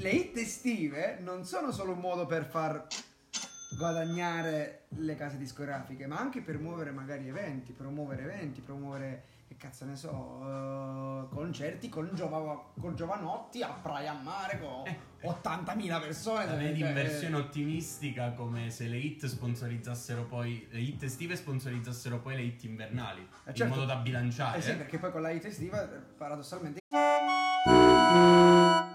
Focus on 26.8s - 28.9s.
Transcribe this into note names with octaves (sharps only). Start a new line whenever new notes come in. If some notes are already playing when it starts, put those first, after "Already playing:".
D4 F#5
C#6
B1 E4 F#6
F3